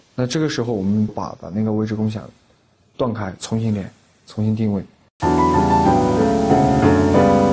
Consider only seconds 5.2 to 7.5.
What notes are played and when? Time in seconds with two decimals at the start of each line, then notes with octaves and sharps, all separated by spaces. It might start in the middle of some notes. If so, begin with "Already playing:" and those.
5.22 E2 D3 F#3 A5
5.38 B5
5.54 E2 C#3 G3 A5
5.70 A5
5.86 A1 G2 F#3 B3 G5
6.17 C#2 C#3 F#3 A3
6.50 E1 D2 C#3 F#5
6.82 F#2 D3 F#3 A3
7.14 C#2 C#3 G3 B3 D5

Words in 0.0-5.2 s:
那这个时候，我们把把那个位置共享断开，重新连，重新定位。